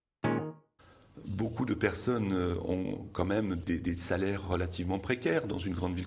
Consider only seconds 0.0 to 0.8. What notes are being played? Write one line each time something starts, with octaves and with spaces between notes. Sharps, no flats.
A#2 D#3 G#3 C#4